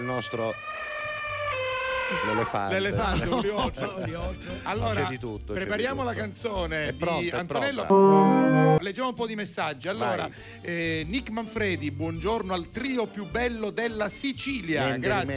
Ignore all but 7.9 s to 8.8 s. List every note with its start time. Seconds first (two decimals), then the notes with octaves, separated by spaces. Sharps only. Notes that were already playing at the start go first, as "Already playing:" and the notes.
Already playing: G3
8.03 D#3
8.24 C4
8.46 D#3